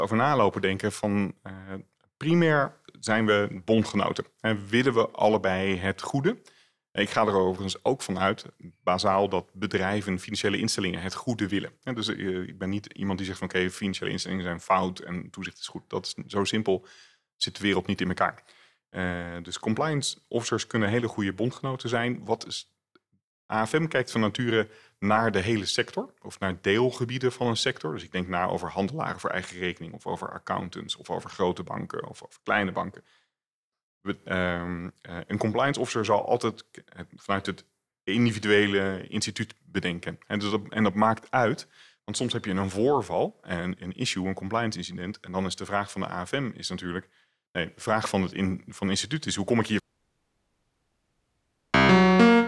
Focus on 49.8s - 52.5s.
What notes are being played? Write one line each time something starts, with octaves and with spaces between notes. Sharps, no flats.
C2
F#3
A#3